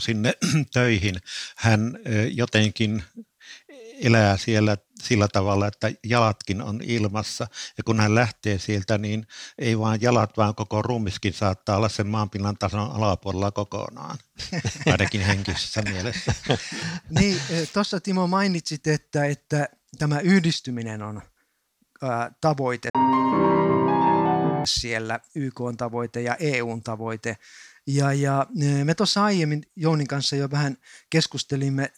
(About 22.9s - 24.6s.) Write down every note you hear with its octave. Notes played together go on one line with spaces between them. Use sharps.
C3 A#5
C6
E3 G3 C#6
A#5
B5
C3 C6
G#5
A5
E3 G3 G#5
F#5
D3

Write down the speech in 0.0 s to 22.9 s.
sinne töihin, hän jotenkin elää siellä sillä tavalla, että jalatkin on ilmassa. Ja kun hän lähtee sieltä, niin ei vain jalat, vaan koko ruumiskin saattaa olla sen maanpinnan tason alapuolella kokonaan, ainakin henkisessä mielessä. niin, tuossa Timo mainitsit, että, että tämä yhdistyminen on tavoite